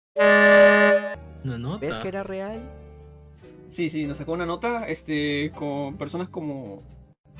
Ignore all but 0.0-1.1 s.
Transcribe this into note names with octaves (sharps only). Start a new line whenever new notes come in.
G#3 D5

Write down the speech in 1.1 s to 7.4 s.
Una nota. ¿Ves que era real? Sí, sí, nos sacó una nota este, con personas como